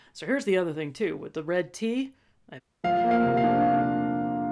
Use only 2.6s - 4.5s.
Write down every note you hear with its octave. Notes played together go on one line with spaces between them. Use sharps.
F3 F5
A#3
F5
C3
F5
D4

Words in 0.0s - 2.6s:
So here's the other thing too with the red tea. I